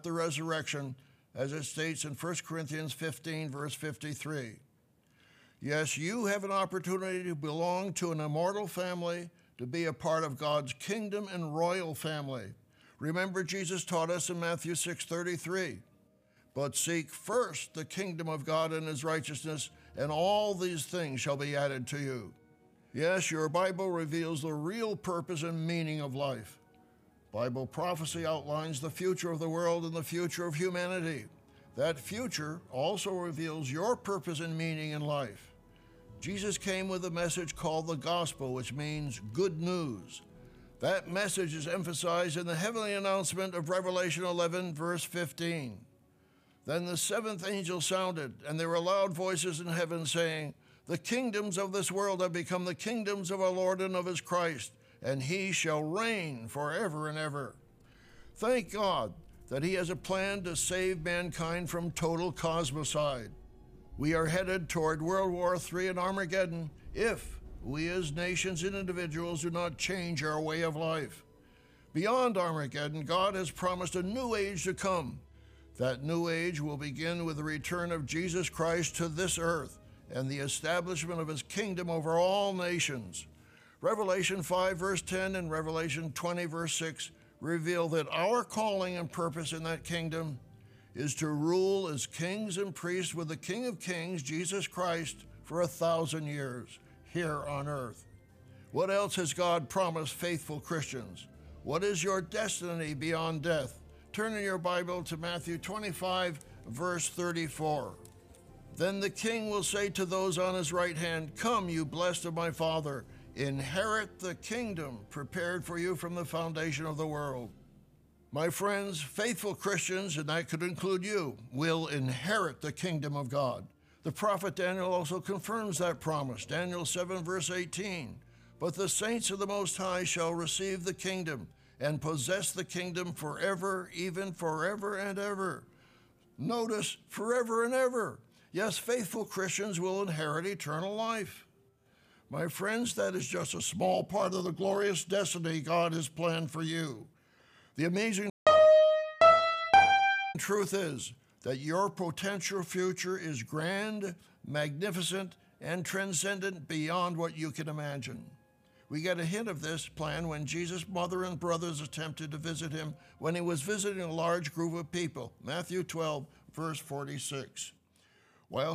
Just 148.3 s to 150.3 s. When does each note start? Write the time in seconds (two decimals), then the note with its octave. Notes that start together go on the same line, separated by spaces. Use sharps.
148.47 D#5
149.21 E5
149.74 G5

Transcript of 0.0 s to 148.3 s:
the resurrection as it states in 1 Corinthians 15, verse 53. Yes, you have an opportunity to belong to an immortal family, to be a part of God's kingdom and royal family. Remember, Jesus taught us in Matthew 6:33, "But seek first the kingdom of God and his righteousness, and all these things shall be added to you." Yes, your Bible reveals the real purpose and meaning of life. Bible prophecy outlines the future of the world and the future of humanity. That future also reveals your purpose and meaning in life. Jesus came with a message called the gospel, which means good news. That message is emphasized in the heavenly announcement of Revelation 11, verse 15. Then the seventh angel sounded, and there were loud voices in heaven saying, The kingdoms of this world have become the kingdoms of our Lord and of his Christ and he shall reign forever and ever. Thank God that he has a plan to save mankind from total cosmocide. We are headed toward World War III and Armageddon if we as nations and individuals do not change our way of life. Beyond Armageddon, God has promised a new age to come. That new age will begin with the return of Jesus Christ to this earth and the establishment of his kingdom over all nations. Revelation 5, verse 10, and Revelation 20, verse 6 reveal that our calling and purpose in that kingdom is to rule as kings and priests with the King of Kings, Jesus Christ, for a thousand years here on earth. What else has God promised faithful Christians? What is your destiny beyond death? Turn in your Bible to Matthew 25, verse 34. Then the king will say to those on his right hand, Come, you blessed of my Father Inherit the kingdom prepared for you from the foundation of the world. My friends, faithful Christians, and that could include you, will inherit the kingdom of God. The prophet Daniel also confirms that promise. Daniel 7, verse 18. But the saints of the Most High shall receive the kingdom and possess the kingdom forever, even forever and ever. Notice, forever and ever. Yes, faithful Christians will inherit eternal life. My friends, that is just a small part of the glorious destiny God has planned for you. The amazing